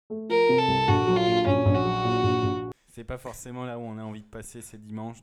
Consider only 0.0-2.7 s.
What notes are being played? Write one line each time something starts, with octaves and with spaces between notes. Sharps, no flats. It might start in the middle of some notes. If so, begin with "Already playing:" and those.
A3
F3 A#4
C3
A4
C2
A#1 F#4
F#3
F4
A#2
A#1 C#4
A#1
F#4
F#3
A#2
A#1
A#1